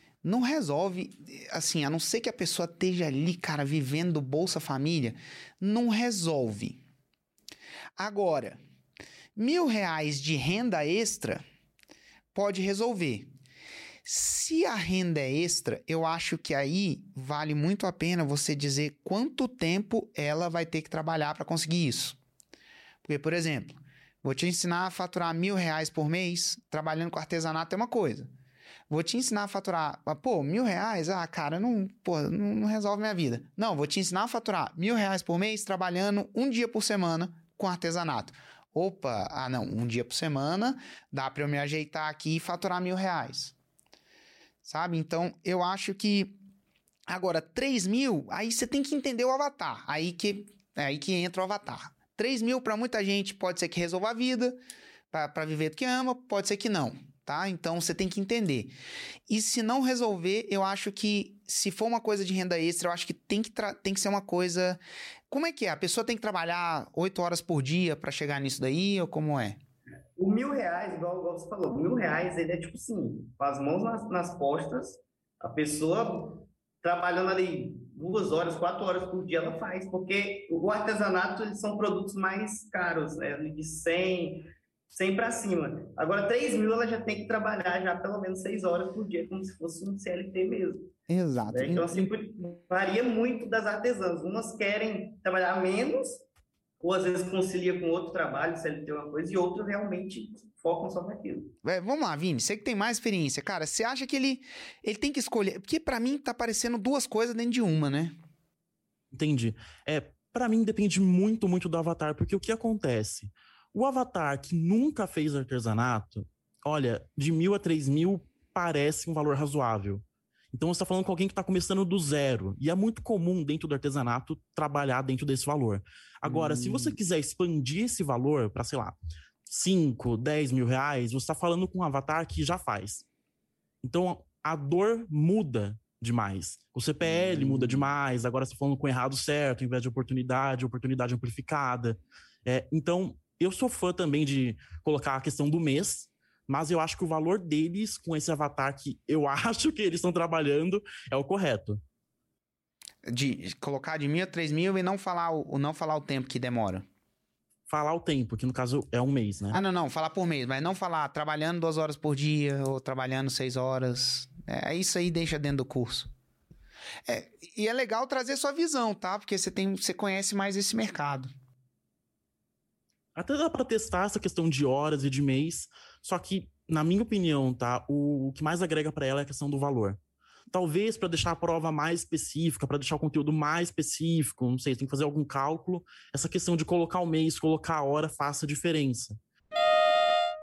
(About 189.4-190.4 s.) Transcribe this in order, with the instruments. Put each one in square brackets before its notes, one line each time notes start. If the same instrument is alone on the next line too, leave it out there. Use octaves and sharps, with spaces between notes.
[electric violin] D#5 [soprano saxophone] F5